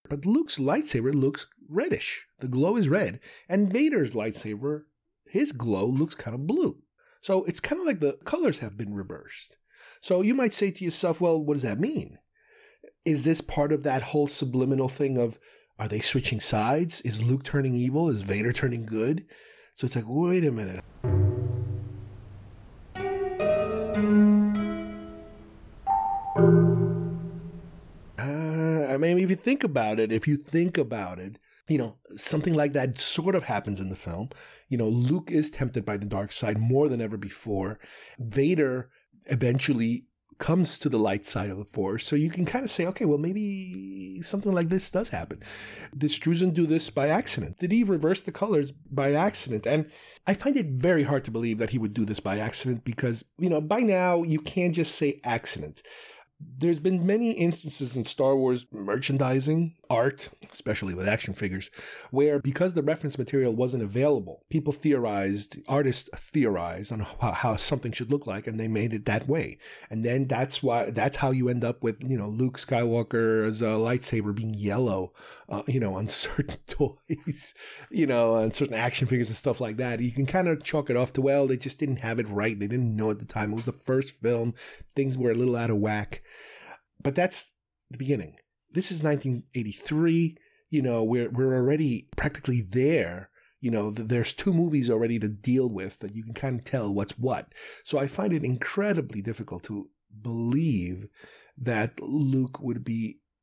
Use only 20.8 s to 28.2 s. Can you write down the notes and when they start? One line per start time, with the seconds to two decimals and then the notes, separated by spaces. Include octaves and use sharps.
21.04 G2 B2
22.95 F#4 G4
23.40 E2 A3 D#5
23.94 G#3
24.55 E4
25.87 G5 A5
26.36 A#2 E3 F3 F4 G4